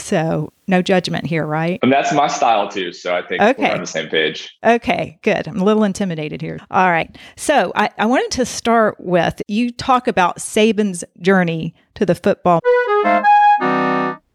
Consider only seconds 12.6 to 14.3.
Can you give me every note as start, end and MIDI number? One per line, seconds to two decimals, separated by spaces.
12.65 12.83 71
12.87 12.99 68
13.03 13.17 56
13.03 13.17 57
13.03 13.17 63
13.03 13.17 69
13.03 13.17 72
13.03 13.17 77
13.24 13.54 80
13.60 14.09 52
13.60 14.09 55
13.60 14.09 60
13.60 14.09 62
13.60 14.09 63
13.60 14.09 66